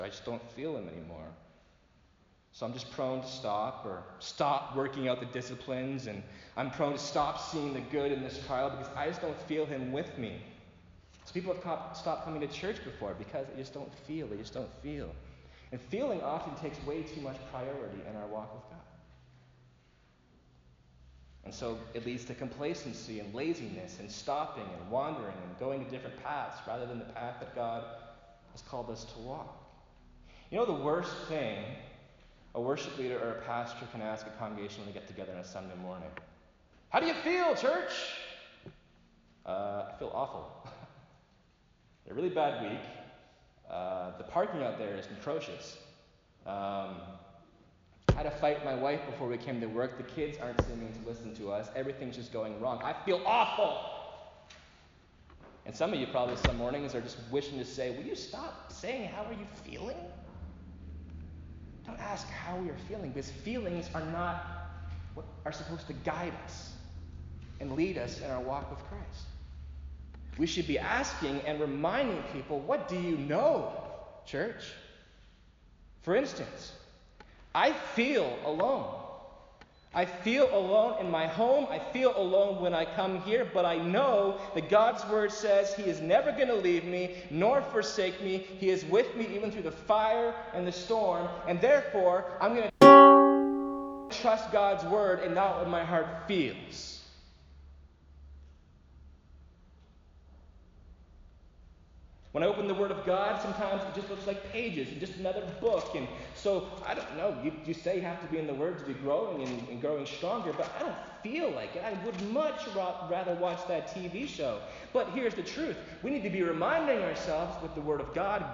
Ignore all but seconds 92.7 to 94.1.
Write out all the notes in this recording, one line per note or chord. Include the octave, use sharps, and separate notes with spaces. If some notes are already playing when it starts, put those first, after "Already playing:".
C#4 G4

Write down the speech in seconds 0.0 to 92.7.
I just don't feel Him anymore. So I'm just prone to stop or stop working out the disciplines, and I'm prone to stop seeing the good in this trial because I just don't feel Him with me. People have stopped coming to church before because they just don't feel. They just don't feel. And feeling often takes way too much priority in our walk with God. And so it leads to complacency and laziness and stopping and wandering and going to different paths rather than the path that God has called us to walk. You know, the worst thing a worship leader or a pastor can ask a congregation when they get together on a Sunday morning How do you feel, church? Uh, I feel awful. a really bad week. Uh, the parking out there is atrocious. Um, had a fight with my wife before we came to work. The kids aren't seeming to listen to us. Everything's just going wrong. I feel awful. And some of you probably some mornings are just wishing to say, Will you stop saying how are you feeling? Don't ask how we are feeling, because feelings are not what are supposed to guide us and lead us in our walk with Christ. We should be asking and reminding people, What do you know, church? For instance, I feel alone. I feel alone in my home. I feel alone when I come here, but I know that God's word says He is never going to leave me nor forsake me. He is with me even through the fire and the storm, and therefore I'm going